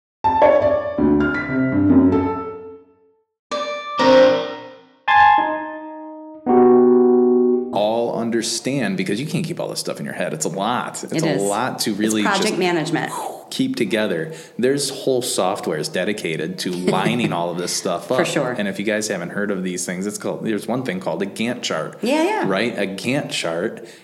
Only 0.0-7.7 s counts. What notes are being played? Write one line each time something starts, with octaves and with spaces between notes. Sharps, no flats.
A5
C#5
D5
D2
F6
B6
C3
G2
F#2
A4
D5
C4 D4 A#4 A#5
G#5 A5 C6 G#6 A6
D#4
B3 D#4 F#4 G4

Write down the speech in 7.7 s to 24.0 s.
we all understand. Because you can't keep all this stuff in your head. It's a lot. It's It a lot to really project management. Keep together. There's whole softwares dedicated to lining all of this stuff up. For sure. And if you guys haven't heard of these things, it's called. There's one thing called a Gantt chart. Yeah, yeah. Right. A Gantt chart